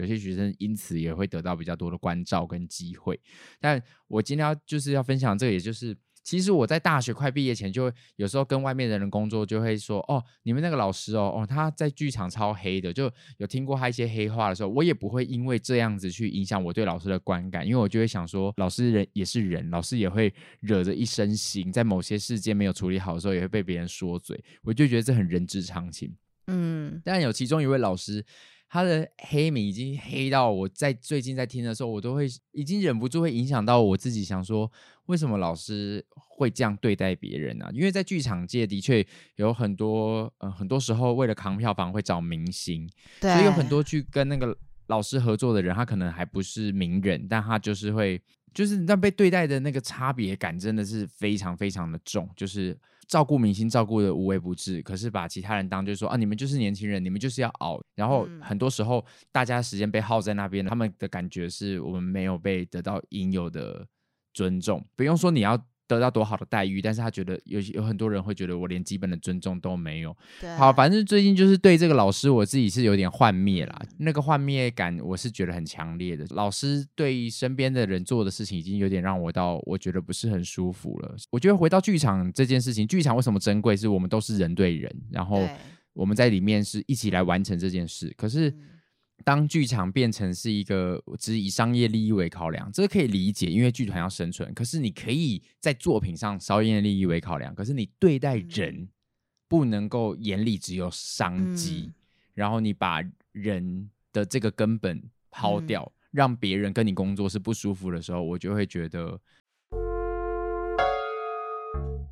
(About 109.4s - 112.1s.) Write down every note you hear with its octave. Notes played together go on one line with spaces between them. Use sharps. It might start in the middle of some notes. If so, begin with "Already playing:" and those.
F#1 F4 A4
C#5 F5 F#5 D#6
C#2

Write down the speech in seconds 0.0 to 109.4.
有些学生因此也会得到比较多的关照跟机会。但我今天要就是要分享这个，也就是。其实我在大学快毕业前，就有时候跟外面的人工作，就会说：“哦，你们那个老师哦，哦，他在剧场超黑的。”就有听过他一些黑话的时候，我也不会因为这样子去影响我对老师的观感，因为我就会想说，老师人也是人，老师也会惹着一身腥，在某些事件没有处理好的时候，也会被别人说嘴，我就觉得这很人之常情。嗯，但有其中一位老师。他的黑名已经黑到我在最近在听的时候，我都会已经忍不住会影响到我自己，想说为什么老师会这样对待别人呢、啊？因为在剧场界的确有很多，呃，很多时候为了扛票房会找明星，对，所以有很多去跟那个老师合作的人，他可能还不是名人，但他就是会，就是那被对待的那个差别感真的是非常非常的重，就是。照顾明星照顾的无微不至，可是把其他人当就是说啊，你们就是年轻人，你们就是要熬。然后很多时候大家时间被耗在那边，他们的感觉是我们没有被得到应有的尊重。不用说你要。得到多好的待遇，但是他觉得有有很多人会觉得我连基本的尊重都没有。对，好，反正最近就是对这个老师，我自己是有点幻灭啦。那个幻灭感，我是觉得很强烈的。老师对身边的人做的事情，已经有点让我到我觉得不是很舒服了。我觉得回到剧场这件事情，剧场为什么珍贵？是我们都是人对人，然后我们在里面是一起来完成这件事。可是。当剧场变成是一个只以商业利益为考量，这个可以理解，因为剧团要生存。可是你可以在作品上商业利益为考量，可是你对待人不能够眼里只有商机，嗯，然后你把人的这个根本抛掉，让别人跟你工作是不舒服的时候，我就会觉得